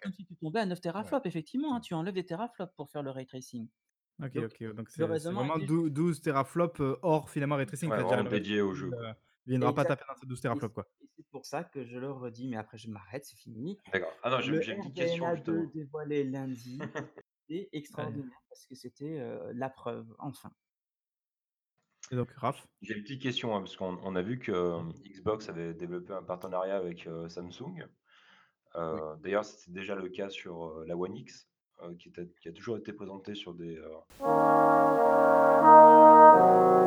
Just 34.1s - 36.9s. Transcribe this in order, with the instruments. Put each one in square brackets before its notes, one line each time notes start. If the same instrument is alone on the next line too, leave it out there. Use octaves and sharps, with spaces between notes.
[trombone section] D#3 A#3 C#4
D#3 A#3 C#4
D#3 A#3 D#4
C3 D#3 F#3